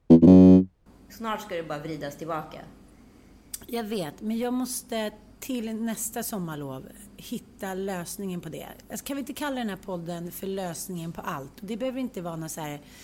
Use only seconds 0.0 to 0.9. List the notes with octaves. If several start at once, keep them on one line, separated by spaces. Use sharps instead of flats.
E2
E2
F#2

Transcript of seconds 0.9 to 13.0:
Snart ska det bara vridas tillbaka. Jag vet, men jag måste till nästa sommarlov hitta lösningen på det. Alltså, kan vi inte kalla den här podden för lösningen på allt? Det behöver inte vara några så här